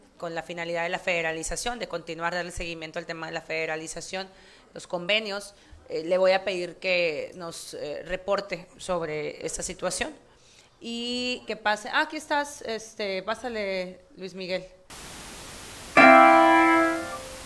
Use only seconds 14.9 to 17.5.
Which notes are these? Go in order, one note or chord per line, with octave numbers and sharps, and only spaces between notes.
C4 E4 D5 E5 F5 G5